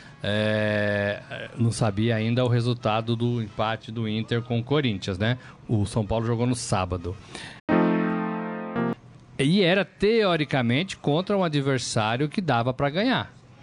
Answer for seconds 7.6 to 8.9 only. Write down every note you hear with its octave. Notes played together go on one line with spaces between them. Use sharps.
F3 A3 C4 D#4
C3 F3 A#3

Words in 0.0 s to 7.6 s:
É, não sabia ainda o resultado do empate do Inter com o Corinthians, né? O São Paulo jogou no sábado.